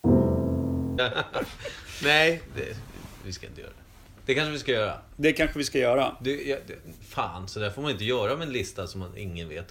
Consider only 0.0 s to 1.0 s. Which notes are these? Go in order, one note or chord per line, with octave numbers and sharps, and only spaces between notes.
F1 E2 C3 G3 C4